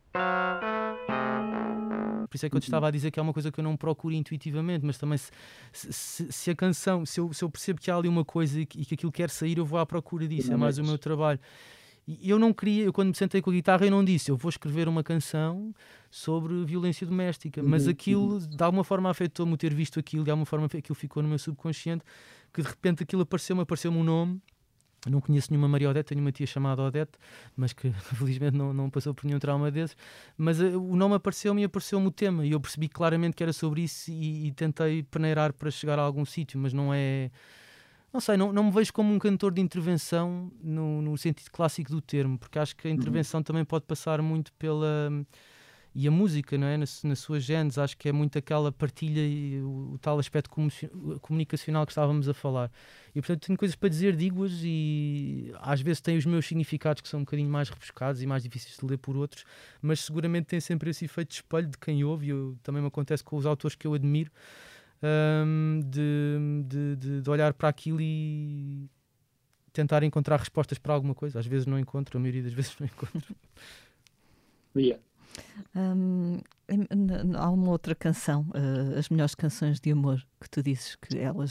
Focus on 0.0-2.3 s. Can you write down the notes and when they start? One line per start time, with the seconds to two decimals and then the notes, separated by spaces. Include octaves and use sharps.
0.15 F#3 C5 F5
0.62 A3 B4
1.09 C3 A3 G#4 D#5
1.51 A#1
1.90 G#1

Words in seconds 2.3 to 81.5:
Por isso é que eu te uhum. estava a dizer que é uma coisa que eu não procuro intuitivamente, mas também se, se, se a canção, se eu, se eu percebo que há ali uma coisa e que, e que aquilo quer sair, eu vou à procura disso, é mais o meu trabalho. E eu não queria, eu quando me sentei com a guitarra, eu não disse, eu vou escrever uma canção sobre violência doméstica, mas uhum, aquilo uhum. de alguma forma afetou-me ter visto aquilo, de alguma forma aquilo ficou no meu subconsciente, que de repente aquilo apareceu-me, apareceu-me um nome não conheço nenhuma Maria Odete, tenho uma tia chamada Odete, mas que felizmente não, não passou por nenhum trauma desses. Mas uh, o nome apareceu-me e apareceu-me o tema, e eu percebi claramente que era sobre isso e, e tentei peneirar para chegar a algum sítio, mas não é. Não sei, não, não me vejo como um cantor de intervenção no, no sentido clássico do termo, porque acho que a intervenção uhum. também pode passar muito pela e a música, não é? Na, na sua genes, acho que é muito aquela partilha e o, o, tal aspecto comunicacional que estávamos a falar. E portanto tenho coisas para dizer, digo-as e às vezes tem os meus significados que são um bocadinho mais rebuscados e mais difíceis de ler por outros, mas seguramente tem sempre esse efeito de espelho de quem ouve, e eu, também me acontece com os autores que eu admiro, um, de, de, de, de olhar para aquilo e tentar encontrar respostas para alguma coisa. Às vezes não encontro, a maioria das vezes não encontro. Yeah. Um, há uma outra canção, uh, as melhores canções de amor, que tu dizes que elas